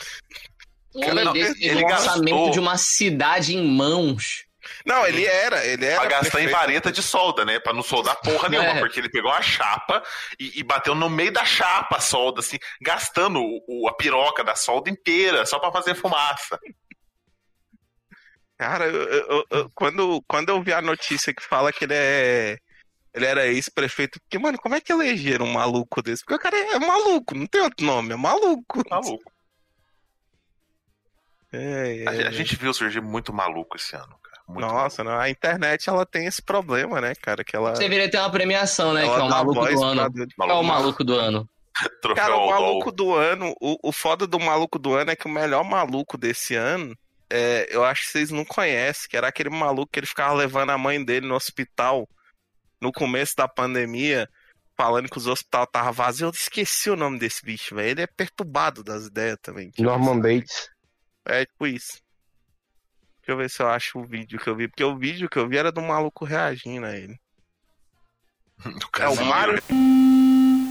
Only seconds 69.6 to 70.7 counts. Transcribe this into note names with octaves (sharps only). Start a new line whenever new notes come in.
C4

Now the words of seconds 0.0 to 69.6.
Homem não, ele um gastou. orçamento de uma cidade em mãos. Não, ele era, ele era. Pra gastar em vareta de solda, né? Pra não soldar porra nenhuma, É. porque ele pegou a chapa e, e bateu no meio da chapa a solda, assim, gastando o, o- a piroca da solda inteira, só pra fazer fumaça. Cara, eu- eu- eu- quando, quando eu vi a notícia que fala que ele é. Ele era ex-prefeito. Porque, mano, como é que elegeram um maluco desse? Porque o cara é, é maluco, não tem outro nome, é maluco. Maluco. É, é. A, a gente viu surgir muito maluco esse ano, cara. Muito Nossa, não, a internet ela tem esse problema, né, cara? Que ela. Você deveria ter uma premiação, né? Que ela é o maluco do ano. É o maluco do ano? Cara, o maluco do ano, o, o foda do maluco do ano é que o melhor maluco desse ano, é, eu acho que vocês não conhecem, que era aquele maluco que ele ficava levando a mãe dele no hospital no começo da pandemia, falando que os hospitais estavam vazios. Eu esqueci o nome desse bicho, velho. Ele é perturbado das ideias também. Norman Bates. É tipo isso. Deixa eu ver se eu acho o vídeo que eu vi, porque o vídeo que eu vi era do maluco reagindo a ele. Do É o Mário.